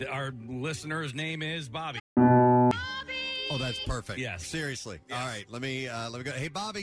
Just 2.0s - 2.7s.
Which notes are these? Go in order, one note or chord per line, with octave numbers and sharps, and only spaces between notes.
B2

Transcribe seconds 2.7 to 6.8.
Bobby. Oh, that's perfect. Yes. Seriously. All right, let me uh, let me go. Hey, Bobby.